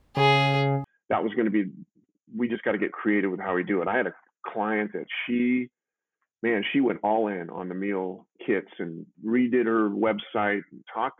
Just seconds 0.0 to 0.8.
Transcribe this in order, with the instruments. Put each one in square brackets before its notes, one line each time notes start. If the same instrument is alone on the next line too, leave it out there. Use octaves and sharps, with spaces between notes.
[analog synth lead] C#3 [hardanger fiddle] G#4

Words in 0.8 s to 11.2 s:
that was going to be, we just got to get creative with how we do it. I had a client that she, man, she went all in on the meal kits and redid her website and talked